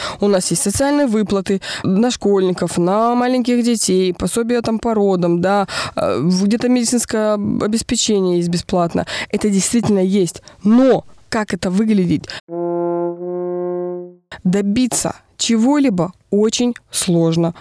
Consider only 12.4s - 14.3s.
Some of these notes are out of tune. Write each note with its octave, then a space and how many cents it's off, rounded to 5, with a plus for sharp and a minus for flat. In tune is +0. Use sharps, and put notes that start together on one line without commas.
F3 -20
F3 +30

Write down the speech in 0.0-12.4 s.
У нас есть социальные выплаты на школьников, на маленьких детей, пособия там по родам, да, э, где-то медицинское обеспечение есть бесплатно. Это действительно есть. Но как это выглядит?